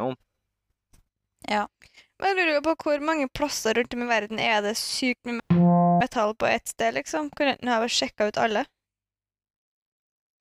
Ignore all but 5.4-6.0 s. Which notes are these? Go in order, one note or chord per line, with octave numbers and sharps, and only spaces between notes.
F3